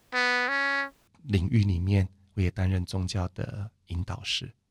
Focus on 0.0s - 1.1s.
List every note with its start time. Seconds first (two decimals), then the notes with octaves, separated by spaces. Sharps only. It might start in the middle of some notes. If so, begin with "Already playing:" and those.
0.13 B3
0.48 C#4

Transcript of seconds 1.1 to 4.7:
领域里面，我也担任宗教的引导师，